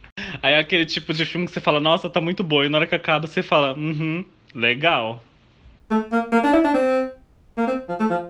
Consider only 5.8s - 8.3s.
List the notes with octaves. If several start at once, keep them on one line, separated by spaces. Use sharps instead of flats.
A3
A#3
A#3
D4
E4
D4
C4
A#3
C4
F3
A3
F3